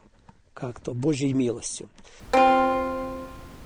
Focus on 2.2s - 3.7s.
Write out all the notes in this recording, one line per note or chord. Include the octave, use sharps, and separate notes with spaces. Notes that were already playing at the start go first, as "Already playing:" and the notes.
C4 F4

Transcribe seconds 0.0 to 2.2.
как-то Божьей милостью.